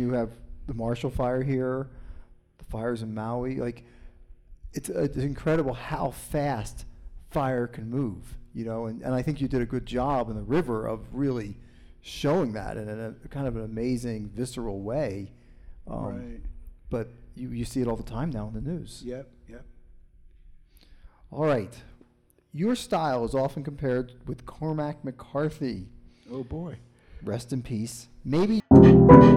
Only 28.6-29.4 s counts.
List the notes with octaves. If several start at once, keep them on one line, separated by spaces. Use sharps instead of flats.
C#2 C3 F3
E1 E2 C3 B4 B5